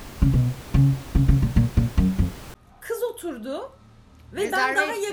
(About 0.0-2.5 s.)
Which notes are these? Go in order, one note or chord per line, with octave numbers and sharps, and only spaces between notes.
C#3
B2
C#3
C#3
C#3
A#2
A#2
A#2
F#2
F2